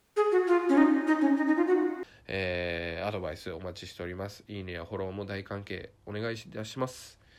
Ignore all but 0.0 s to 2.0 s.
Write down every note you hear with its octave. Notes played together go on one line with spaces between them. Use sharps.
G#4
F#4
F4
C#4
D#4
D#4
C#4
D#4
D#4
F4
F#4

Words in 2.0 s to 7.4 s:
えー、アドバイスお待ちしております。いいねやフォローも大関係お願いいたします。